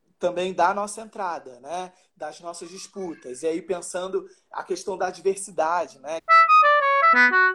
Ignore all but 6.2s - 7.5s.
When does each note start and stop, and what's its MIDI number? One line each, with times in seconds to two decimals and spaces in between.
6.29 6.42 76
6.49 6.59 87
6.63 6.77 74
6.81 7.02 73
7.02 7.10 76
7.14 7.26 59
7.32 7.47 66